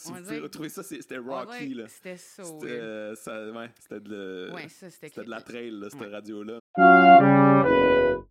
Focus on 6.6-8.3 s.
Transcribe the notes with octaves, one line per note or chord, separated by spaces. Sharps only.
F#3 C#4 F4 F#4 F5
C#3 G3
F#1 E2 B4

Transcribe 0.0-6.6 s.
Si vous pouvez retrouver ça, c'était Rocky. là. C'était ça, C'était ça, ouais, c'était de, ouais, de la trail, là, cette radio-là.